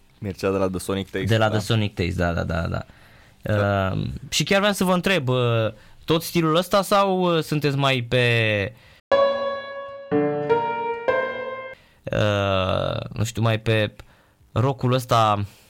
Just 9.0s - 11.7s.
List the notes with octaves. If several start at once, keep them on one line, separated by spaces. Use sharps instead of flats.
C#5
D3
A#4
C5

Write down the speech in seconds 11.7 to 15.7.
uh, nu știu, mai pe rocul ăsta